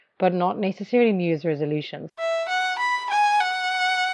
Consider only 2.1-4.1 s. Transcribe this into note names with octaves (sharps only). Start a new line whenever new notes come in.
E5
F#5
B5
G#5
F#5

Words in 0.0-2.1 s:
but not necessarily New Year's resolutions.